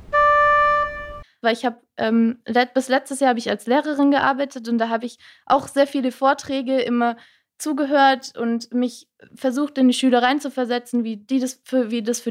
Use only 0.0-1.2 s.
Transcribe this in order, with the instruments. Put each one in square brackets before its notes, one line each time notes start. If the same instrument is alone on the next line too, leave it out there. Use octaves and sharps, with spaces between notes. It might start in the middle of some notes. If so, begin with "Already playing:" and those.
[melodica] D5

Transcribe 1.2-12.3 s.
weil ich habe ähm, bis letztes Jahr habe ich als Lehrerin gearbeitet und da habe ich auch sehr viele Vorträge immer zugehört und mich versucht, in die Schüler reinzuversetzen, wie, die das für, wie das für